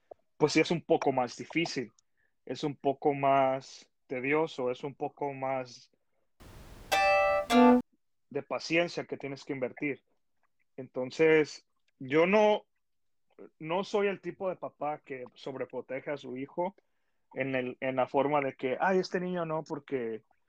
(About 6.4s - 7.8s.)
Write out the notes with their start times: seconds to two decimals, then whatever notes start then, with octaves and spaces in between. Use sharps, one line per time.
6.92 D5 E5 G5
7.50 A#3 B3 D4 F6